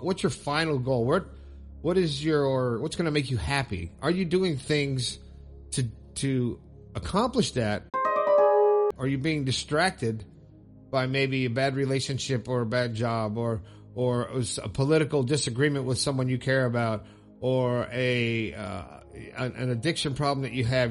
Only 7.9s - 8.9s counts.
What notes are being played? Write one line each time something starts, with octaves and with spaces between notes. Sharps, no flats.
C5
D#5
D5
B5
G#4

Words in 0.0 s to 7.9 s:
What's your final goal? What, what is your, what's going to make you happy? Are you doing things to, to accomplish that?